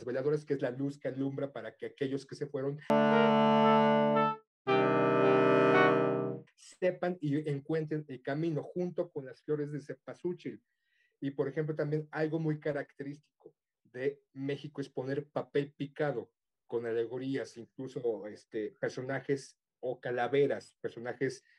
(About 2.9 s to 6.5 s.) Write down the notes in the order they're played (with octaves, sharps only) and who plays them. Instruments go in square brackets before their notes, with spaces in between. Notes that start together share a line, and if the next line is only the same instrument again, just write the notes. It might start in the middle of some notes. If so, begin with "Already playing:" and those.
Already playing: [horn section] D3 A3 D4
A#4
A4
A4
C3 D#3 G3 D4 G4
G4
F#4